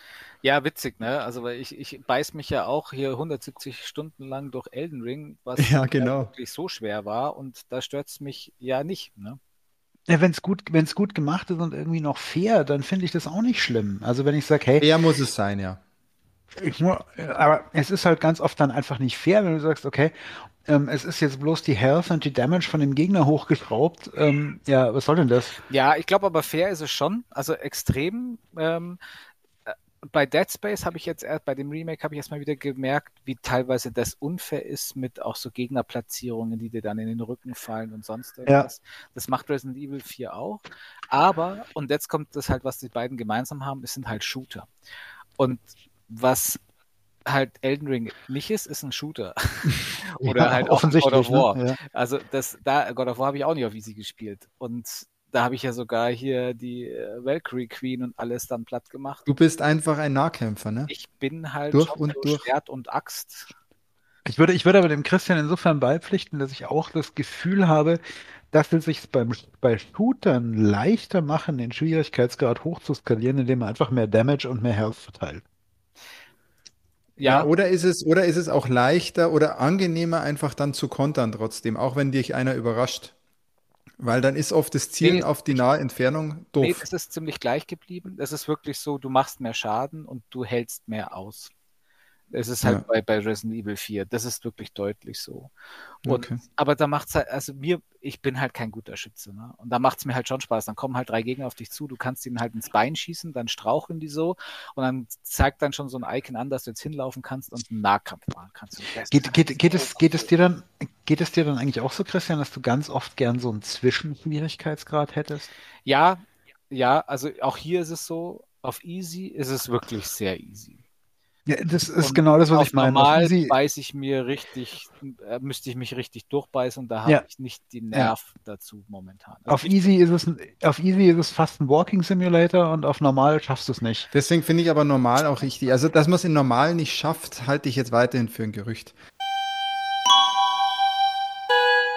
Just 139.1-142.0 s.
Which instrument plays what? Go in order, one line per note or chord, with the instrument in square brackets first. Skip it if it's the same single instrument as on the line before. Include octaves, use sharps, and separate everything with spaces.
[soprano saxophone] G5
[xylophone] B5 C#6
[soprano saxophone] B4 [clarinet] G#5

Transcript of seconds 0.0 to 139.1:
Ja, witzig, ne? Also, weil ich, ich beiß mich ja auch hier 170 Stunden lang durch Elden Ring, was ja, genau. wirklich so schwer war und da stört es mich ja nicht, ne? Ja, wenn es gut, wenn's gut gemacht ist und irgendwie noch fair, dann finde ich das auch nicht schlimm. Also wenn ich sage, hey. Fair muss es sein, ja. Ich, aber es ist halt ganz oft dann einfach nicht fair, wenn du sagst, okay, ähm, es ist jetzt bloß die Health und die Damage von dem Gegner hochgeschraubt. Ähm, ja, was soll denn das? Ja, ich glaube aber fair ist es schon. Also extrem. Ähm, äh, bei Dead Space habe ich jetzt erst, bei dem Remake habe ich erstmal wieder gemerkt, wie teilweise das unfair ist mit auch so Gegnerplatzierungen, die dir dann in den Rücken fallen und sonst irgendwas. Ja. Das macht Resident Evil 4 auch. Aber, und jetzt kommt das halt, was die beiden gemeinsam haben, es sind halt Shooter. Und was halt Elden Ring nicht ist, ist ein Shooter. Oder ja, halt auch God of War. Ne? Ja. Also das, da, God of War habe ich auch nicht auf Easy gespielt. Und da habe ich ja sogar hier die äh, Valkyrie Queen und alles dann platt gemacht. Du bist einfach ein Nahkämpfer, ne? Ich bin halt durch und durch. Schwert und Axt. Ich würde, ich würde aber dem Christian insofern beipflichten, dass ich auch das Gefühl habe, dass es sich beim, bei Shootern leichter machen, den Schwierigkeitsgrad hochzuskalieren, indem man einfach mehr Damage und mehr Health verteilt. Ja. Oder ist es, oder ist es auch leichter oder angenehmer, einfach dann zu kontern trotzdem, auch wenn dich einer überrascht? Weil dann ist oft das Zielen nee, auf die nahe Entfernung doof. Nee, das ist ziemlich gleich geblieben. Es ist wirklich so, du machst mehr Schaden und du hältst mehr aus. Es ist halt ja. bei, bei Resident Evil 4. Das ist wirklich deutlich so. Und, okay. Aber da macht's halt, also mir, ich bin halt kein guter Schütze, ne? Und da macht's mir halt schon Spaß. Dann kommen halt drei Gegner auf dich zu, du kannst ihnen halt ins Bein schießen, dann straucheln die so und dann zeigt dann schon so ein Icon an, dass du jetzt hinlaufen kannst und einen Nahkampf machen kannst. Geht, geht, geht, es, geht es dir dann, geht es dir dann eigentlich auch so, Christian, dass du ganz oft gern so einen Zwischenschwierigkeitsgrad hättest? Ja, ja, also auch hier ist es so, auf easy ist es wirklich sehr easy. Ja, das ist und genau das, was ich meine. Normal easy, beiße ich mir richtig, äh, müsste ich mich richtig durchbeißen und da habe ja. ich nicht die Nerv ja. dazu momentan. Also auf easy ist es, auf easy ist es fast ein Walking Simulator und auf normal schaffst du es nicht. Deswegen finde ich aber normal auch richtig. Also, dass man es in normal nicht schafft, halte ich jetzt weiterhin für ein Gerücht.